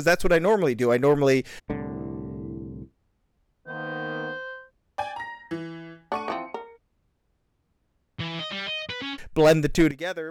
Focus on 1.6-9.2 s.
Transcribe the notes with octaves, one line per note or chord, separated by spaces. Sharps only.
C2 A2 D3
D#3 A#3 B3 C5
D5 G5 G#5
A#5 A#6
E3
A3 D4 F#5 C#6 D#7
E3 F3 C4 C#7
A#4
E3
D#5
G3
D#5
B4
C#4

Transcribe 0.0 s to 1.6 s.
that's what I normally do. I normally